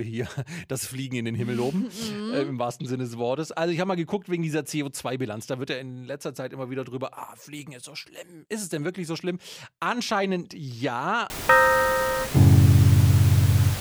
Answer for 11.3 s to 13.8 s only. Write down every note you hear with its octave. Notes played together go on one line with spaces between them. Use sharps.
C5 A#5 D#6 E6 G6 A#6
F#2 A2 C#3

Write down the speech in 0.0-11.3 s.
hier das Fliegen in den Himmel loben, äh, im wahrsten Sinne des Wortes. Also ich habe mal geguckt wegen dieser CO2-Bilanz. Da wird ja in letzter Zeit immer wieder drüber, ah, Fliegen ist so schlimm. Ist es denn wirklich so schlimm? Anscheinend ja.